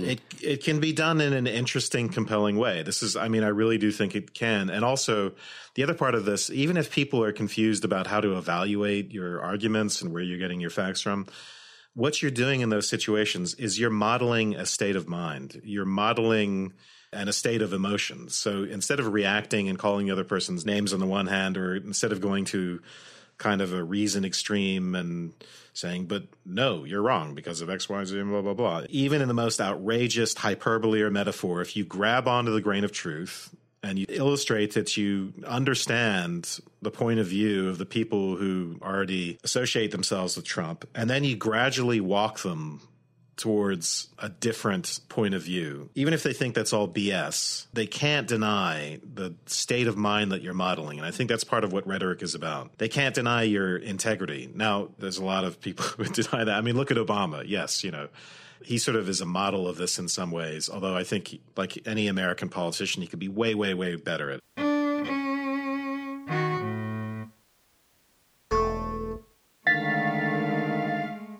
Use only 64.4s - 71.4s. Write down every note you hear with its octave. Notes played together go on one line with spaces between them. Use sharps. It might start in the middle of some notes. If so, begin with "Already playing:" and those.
D4
C#4
D#3 F#4
A2
E1 A3
D3 D#3 G#3 A3 F5 A6 B6